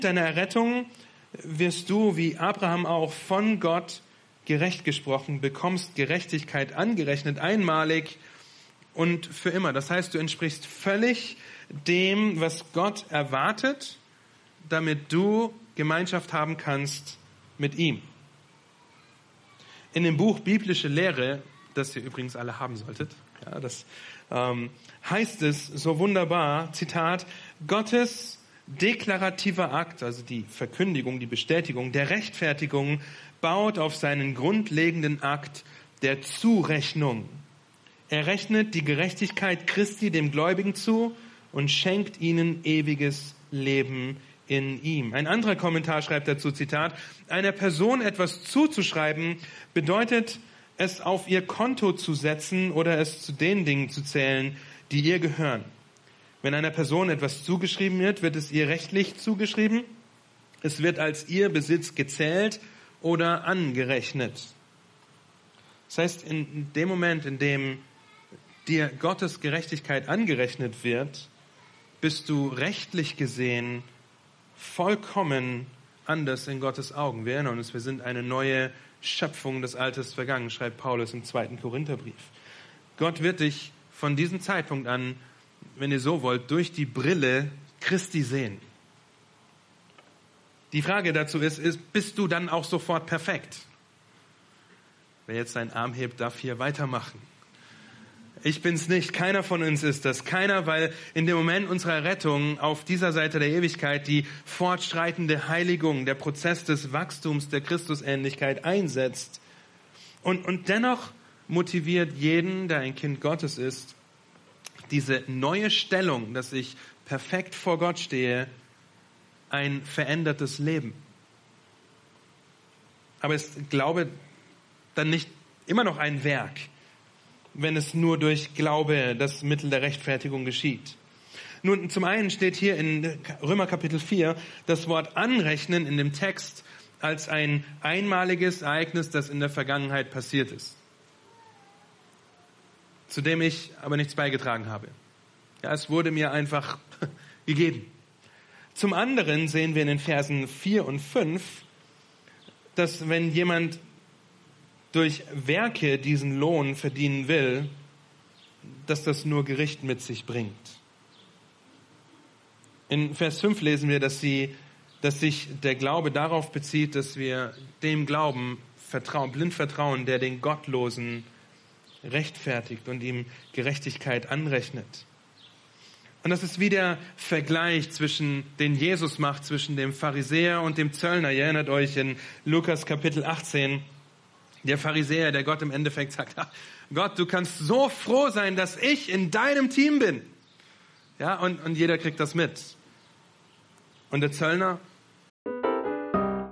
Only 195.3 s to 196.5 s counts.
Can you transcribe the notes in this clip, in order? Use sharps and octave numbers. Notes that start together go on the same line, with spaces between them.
B3
C4 E4 G4 A4 A#4 B5
D4 G#4 B4
C2 G3 D#5 D#6